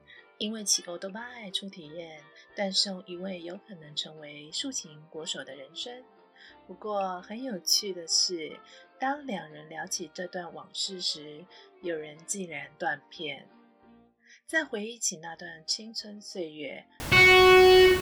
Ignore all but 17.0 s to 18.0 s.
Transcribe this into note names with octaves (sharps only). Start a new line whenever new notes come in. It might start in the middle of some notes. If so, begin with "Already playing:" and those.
F#4